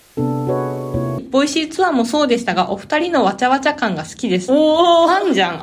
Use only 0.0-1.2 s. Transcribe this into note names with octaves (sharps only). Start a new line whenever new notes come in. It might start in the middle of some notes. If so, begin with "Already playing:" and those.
C3 B3 D4 A4
F#4 G#4 B4 C#5 D#5
C3 A#3 E4 F4 C#5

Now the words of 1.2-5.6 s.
Voicy ツアーもそうでしたが、お二人のわちゃわちゃ感が好きです。おおファンじゃん。